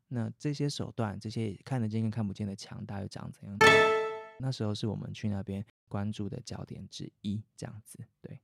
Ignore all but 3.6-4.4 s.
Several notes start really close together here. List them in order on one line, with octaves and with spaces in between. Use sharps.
A4 A5 E5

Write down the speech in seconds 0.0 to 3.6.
那这些手段，这些看得见跟看不见的墙，大概长怎样？